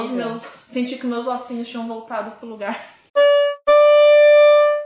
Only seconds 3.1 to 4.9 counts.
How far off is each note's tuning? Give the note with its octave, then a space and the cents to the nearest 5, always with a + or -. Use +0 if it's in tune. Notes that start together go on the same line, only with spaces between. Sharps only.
D5 -35
D5 +10